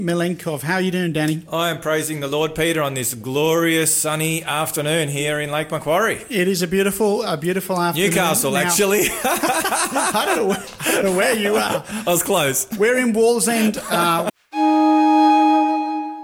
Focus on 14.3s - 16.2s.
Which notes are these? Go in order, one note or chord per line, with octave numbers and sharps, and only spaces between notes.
D#4 G#5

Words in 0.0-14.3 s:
Milenkov. How are you doing, Danny? I am praising the Lord Peter on this glorious sunny afternoon here in Lake Macquarie. It is a beautiful, a beautiful afternoon. Newcastle, Now, actually. I don't, know where, I don't know where you are. I was close. We're in Wallsend. Uh,